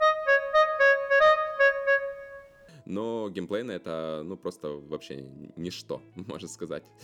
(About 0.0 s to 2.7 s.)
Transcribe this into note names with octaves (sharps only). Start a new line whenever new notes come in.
D#5
C#5
D#5
C#5
C#5
D#5
C#5
C#5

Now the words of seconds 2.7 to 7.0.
но геймплейно это, ну, просто вообще ничто, можно сказать,